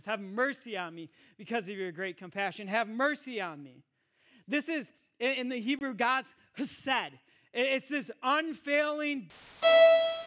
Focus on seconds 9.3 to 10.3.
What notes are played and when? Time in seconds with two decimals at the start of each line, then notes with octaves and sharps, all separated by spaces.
9.63 E5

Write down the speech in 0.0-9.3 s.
Have mercy on me because of your great compassion. Have mercy on me. This is in the Hebrew, God's hesed. It's this unfailing,